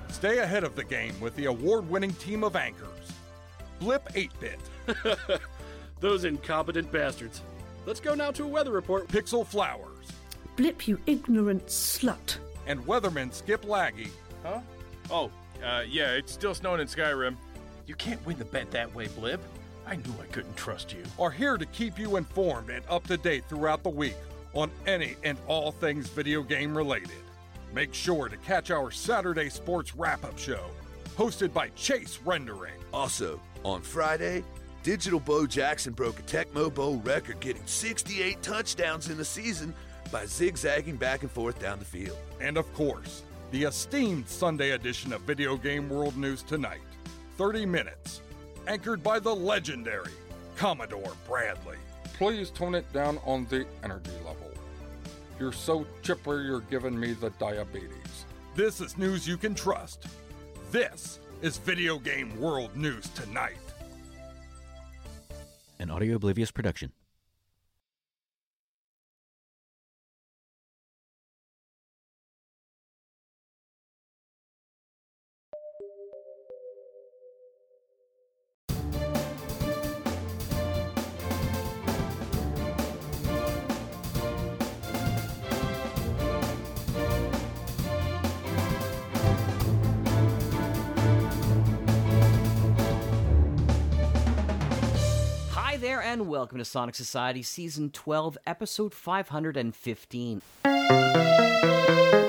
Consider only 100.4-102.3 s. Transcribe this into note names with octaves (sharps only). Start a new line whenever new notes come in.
C#4 F5
C3
E3 E5
A#3
E3 C5
E3
G#3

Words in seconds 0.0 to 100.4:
Stay ahead of the game with the award winning team of anchors Blip 8 Bit, Those incompetent bastards. Let's go now to a weather report. Pixel Flowers, Blip, you ignorant slut. and Weatherman Skip Laggy. Huh? Oh, uh, yeah, it's still snowing in Skyrim. You can't win the bet that way, Blip. I knew I couldn't trust you. are here to keep you informed and up to date throughout the week on any and all things video game related. Make sure to catch our Saturday sports wrap up show, hosted by Chase Rendering. Also, on Friday, Digital Bo Jackson broke a Tecmo Bowl record, getting 68 touchdowns in the season by zigzagging back and forth down the field. And of course, the esteemed Sunday edition of Video Game World News Tonight 30 minutes, anchored by the legendary Commodore Bradley. Please tone it down on the energy level. You're so chipper, you're giving me the diabetes. This is news you can trust. This is Video Game World News Tonight. An Audio Oblivious production. Welcome to Sonic Society Season 12, Episode 515.